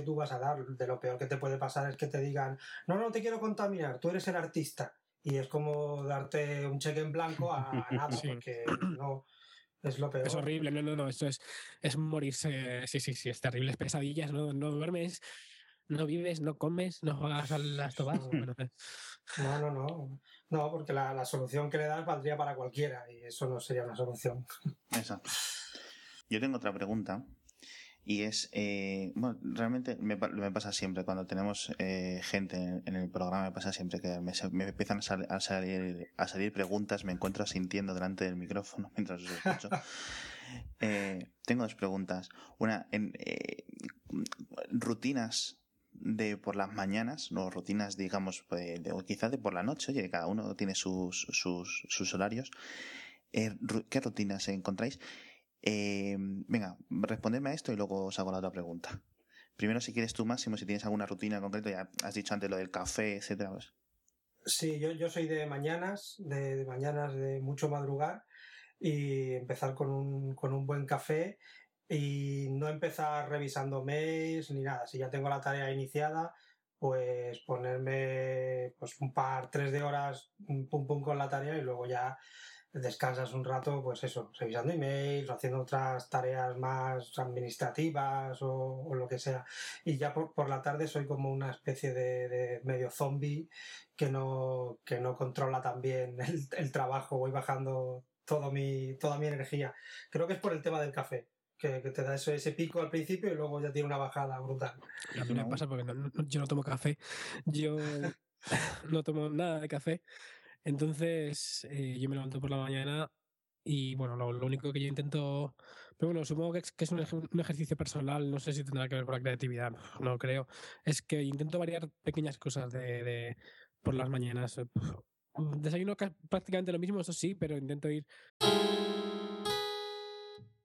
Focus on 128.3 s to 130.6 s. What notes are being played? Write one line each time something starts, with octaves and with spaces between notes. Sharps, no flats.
G3 G#3 E4 F4 G#4 A4
G#4 B4